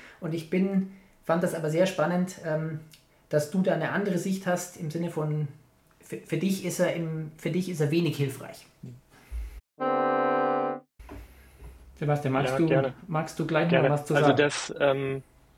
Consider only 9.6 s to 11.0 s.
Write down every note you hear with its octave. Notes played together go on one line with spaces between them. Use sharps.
D3 B3 C4 G4